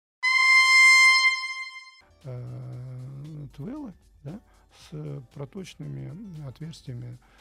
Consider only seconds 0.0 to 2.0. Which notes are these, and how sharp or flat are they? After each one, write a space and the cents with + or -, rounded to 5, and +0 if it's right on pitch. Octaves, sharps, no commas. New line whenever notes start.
C6 +0